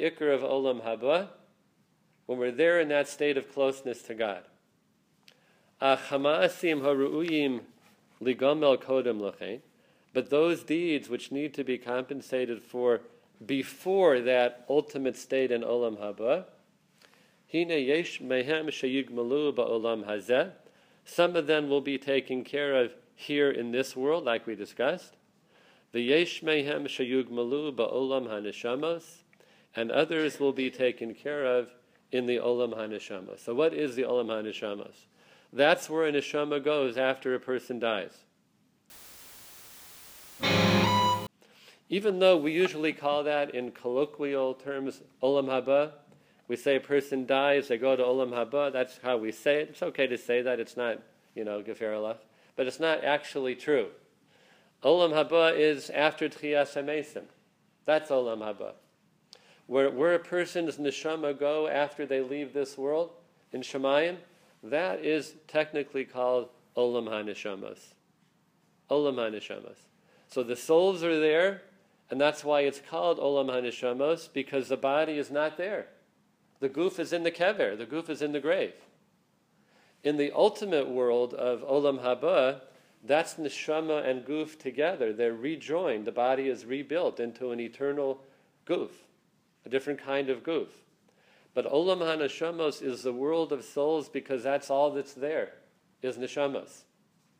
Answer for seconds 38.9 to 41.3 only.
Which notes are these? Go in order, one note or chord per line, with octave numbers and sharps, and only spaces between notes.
G#2 F3 G3 G#3 C#4
A#5 B5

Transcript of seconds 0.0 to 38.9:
ikr of olam haba when we're there in that state of closeness to God. Haru'uyim ligomel kodem. But those deeds which need to be compensated for before that ultimate state in olam haba, hine yesh mehem sheyigmalu ba'olam hazeh. Some of them will be taken care of here in this world, like we discussed. The yesh mehem sheyugmalu ba'olam haneshamos, and others will be taken care of in the olam haneshamos. So, what is the olam haneshamos? That's where a neshama goes after a person dies.